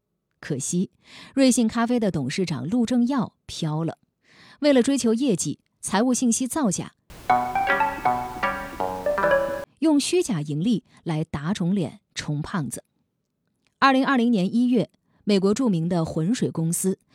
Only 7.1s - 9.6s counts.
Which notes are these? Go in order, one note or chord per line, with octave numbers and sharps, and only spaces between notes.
B2 F#5
G5
G3 C#4 G4 C#5
A5
B2 F#5
G3 C#4 G4 C#5
F#2
D5
G3
E3 D5
C#5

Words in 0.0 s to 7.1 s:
可惜，瑞幸咖啡的董事长陆正耀飘了。为了追求业绩，财务信息造假，